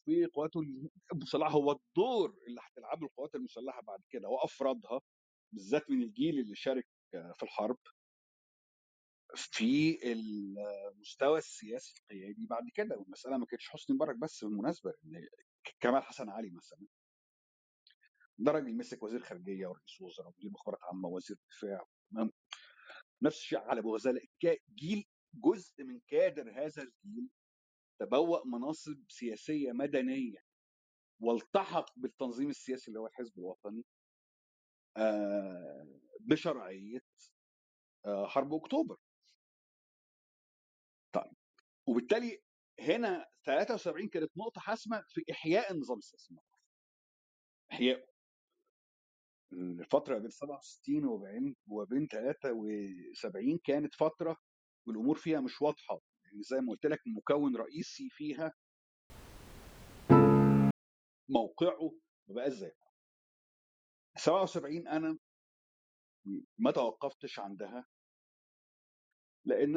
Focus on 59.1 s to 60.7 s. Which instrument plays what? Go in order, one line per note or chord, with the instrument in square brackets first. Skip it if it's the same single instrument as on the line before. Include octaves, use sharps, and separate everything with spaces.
[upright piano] C#2 C#3 G#3 A4 B5 E6